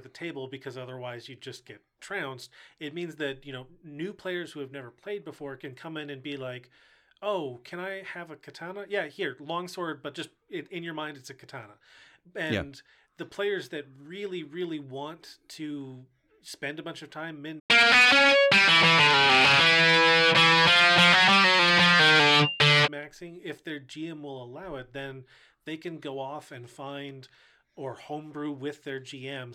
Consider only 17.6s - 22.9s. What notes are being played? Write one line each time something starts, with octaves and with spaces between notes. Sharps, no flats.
A#3
B3
C#4
G3
E3
E3
D3
C#3
C3
C#3
E3
E3
F3
F3
F#3
G3
F#3
F3
F3
D#3
D3
D3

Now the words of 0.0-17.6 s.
at the table because otherwise you just get trounced. It means that, you know, new players who have never played before can come in and be like, oh, can I have a katana? Yeah, here, longsword, but just in, in your mind, it's a katana. And the players that really, really want to spend a bunch of time min